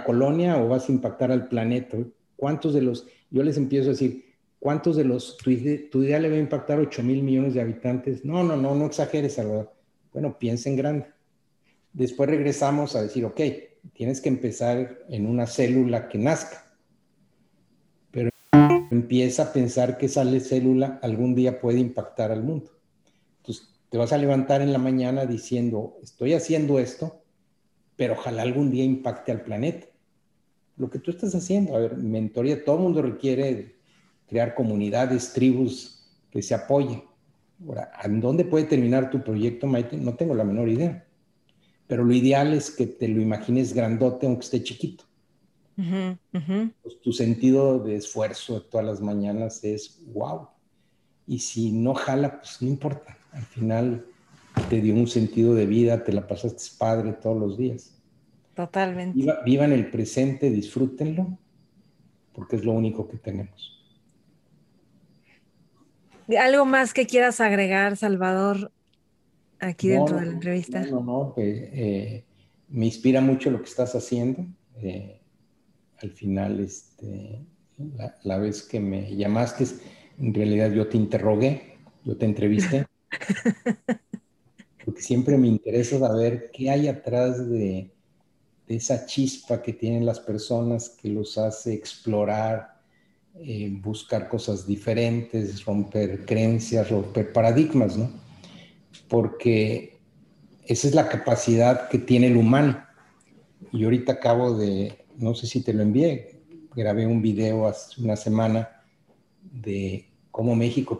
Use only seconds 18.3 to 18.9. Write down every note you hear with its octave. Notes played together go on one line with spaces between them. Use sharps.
D3 D4
F4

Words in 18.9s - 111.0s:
empieza a pensar que esa célula algún día puede impactar al mundo. Entonces, te vas a levantar en la mañana diciendo, estoy haciendo esto, pero ojalá algún día impacte al planeta lo que tú estás haciendo. A ver, mentoría, todo el mundo requiere crear comunidades, tribus que se apoyen. Ahora, ¿en dónde puede terminar tu proyecto, Maite? No tengo la menor idea. Pero lo ideal es que te lo imagines grandote, aunque esté chiquito. Pues tu sentido de esfuerzo todas las mañanas es wow. Y si no jala, pues no importa. Al final te dio un sentido de vida, te la pasaste padre todos los días. Totalmente. vivan el presente, disfrútenlo, porque es lo único que tenemos. ¿Algo más que quieras agregar, Salvador, aquí dentro de la entrevista? No, no, pues, eh, me inspira mucho lo que estás haciendo. Eh, al final, este, la, la, vez que me llamaste, en realidad yo te interrogué, yo te entrevisté, porque siempre me interesa saber qué hay atrás de, esa chispa que tienen las personas que los hace explorar, eh, buscar cosas diferentes, romper creencias, romper paradigmas, ¿no? Porque esa es la capacidad que tiene el humano. Y ahorita acabo de, no sé si te lo envié, grabé un video hace una semana de cómo México